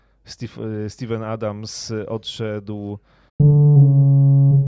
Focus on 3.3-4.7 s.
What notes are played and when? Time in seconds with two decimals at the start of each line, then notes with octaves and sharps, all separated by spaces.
3.40 D3
3.76 C#3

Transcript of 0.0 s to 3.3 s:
Steve, Steven Adams, odszedł